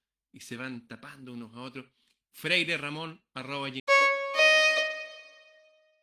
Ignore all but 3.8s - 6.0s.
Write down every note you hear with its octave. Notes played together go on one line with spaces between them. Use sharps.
C#5
D#5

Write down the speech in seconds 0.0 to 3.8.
Y se van tapando unos a otros.